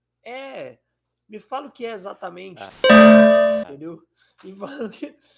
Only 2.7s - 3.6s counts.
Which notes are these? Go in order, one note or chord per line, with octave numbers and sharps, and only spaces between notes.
C5
A3 D5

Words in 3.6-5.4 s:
entendeu? Me fala que...